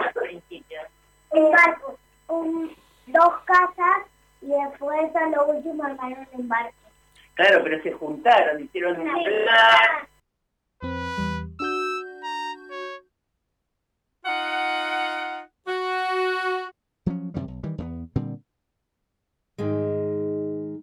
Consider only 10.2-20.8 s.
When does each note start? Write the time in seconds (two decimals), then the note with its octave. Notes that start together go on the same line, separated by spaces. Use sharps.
10.83 F2 C4 B4
11.18 E2 G3
11.60 D4 F#4 E6 G6
12.24 A#5
12.71 C#5
14.26 D#4 F4 F#5
15.68 F#4
17.06 F3 F#3 C4 C#4
17.34 F#2 C3 D#3 G3
17.48 B1
17.63 D#3 E3 G3
17.78 E2 A3 B3
18.16 A#2 D3 G3 C4
19.58 G#2 D#3 G#3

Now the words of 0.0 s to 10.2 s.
Al principio. un barco, un, dos casas y después a lo último armaron un barco. Claro, pero se juntaron, hicieron un plan.